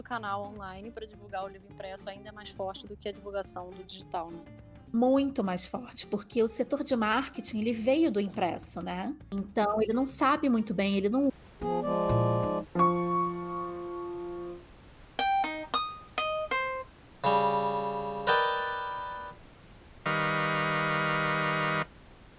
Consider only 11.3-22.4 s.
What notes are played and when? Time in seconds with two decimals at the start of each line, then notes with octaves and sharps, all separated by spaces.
11.61 F3 B3 G#4
11.83 F3 G#3 D5
12.09 A#2 E4
12.43 D#4
12.75 F3 C#6
15.19 G5
15.44 D#4
15.74 D#6
16.18 D#5
16.51 C5
17.24 C#3 G3
18.27 A#4 B4 D5 D#5 G5 A5
20.06 D#3 G3 B4 D#5 F5 C#6